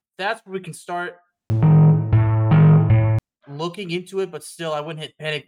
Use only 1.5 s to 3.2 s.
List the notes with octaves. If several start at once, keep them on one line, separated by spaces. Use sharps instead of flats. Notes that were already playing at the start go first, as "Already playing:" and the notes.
Already playing: A2
D#3
A2
D#3
A2